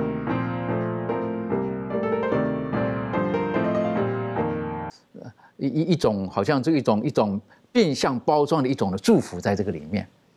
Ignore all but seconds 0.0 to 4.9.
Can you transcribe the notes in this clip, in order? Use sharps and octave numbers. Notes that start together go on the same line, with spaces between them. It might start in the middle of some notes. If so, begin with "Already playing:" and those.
Already playing: D2 C3 D#3 A#3 A#4
A#2 F3 C4
A#2 F3 A3
A2 F3 C4 A#4
C2 C3 G3 A#3
A2 G3 A#3 D5
A4
A#4
C5
D2 C3 D#3 A3 D5
C2 A#2 A3 C4 D5
G2 D3 F3 C5
A#4
A2 F3 A3 C4 C5
D#5
D#5
F5
A#2 G3 C4
F2 D#3 A#3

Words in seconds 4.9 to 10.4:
呃。一一一种好像这一种一种变相包装的一种的祝福在这个里面，